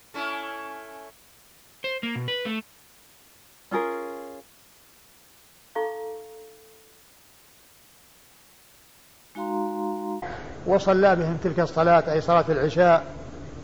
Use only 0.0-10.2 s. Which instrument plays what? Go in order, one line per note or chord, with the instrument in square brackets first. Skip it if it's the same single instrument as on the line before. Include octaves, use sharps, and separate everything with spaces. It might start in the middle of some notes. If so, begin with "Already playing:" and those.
[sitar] A3 C#4 E4
[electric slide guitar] C5
A#3
B2
B4
A3
[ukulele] C#4 F4 G#4 A#4
[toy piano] D#4 A4 F5 A#5 C#6 D6
[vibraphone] G#3 D#4 F#4 F5 A#5 C6